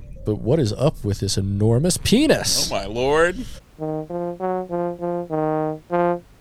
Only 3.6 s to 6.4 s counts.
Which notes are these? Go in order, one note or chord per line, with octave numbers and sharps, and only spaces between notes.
D#3
F3
F#3
F3
F3
D#3
F3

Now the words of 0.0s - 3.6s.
but what is up with this enormous penis? Oh my lord.